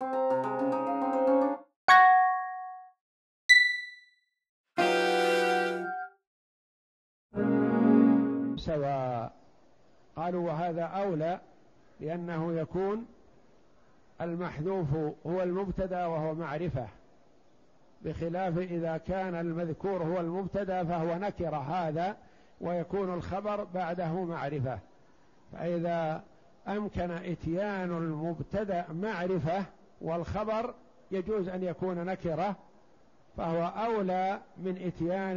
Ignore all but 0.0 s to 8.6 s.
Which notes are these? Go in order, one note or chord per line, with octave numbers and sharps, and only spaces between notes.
C4
A#5
C3
G#3
C#3
D#4
F5
C4
C5
C#4
D4
F#5 C#6 G#6 A#6
B6
F#3 D#4 F4 G4 B4 F#5 F6 G6
B2 G#3 A#3 C#4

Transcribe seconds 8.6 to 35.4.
سواء. قالوا وهذا أولى لأنه يكون المحذوف هو المبتدأ وهو معرفة. بخلاف إذا كان المذكور هو المبتدأ فهو نكره هذا ويكون الخبر بعده معرفة. فإذا أمكن إتيان المبتدأ معرفة والخبر يجوز أن يكون نكرة فهو أولى من إتيان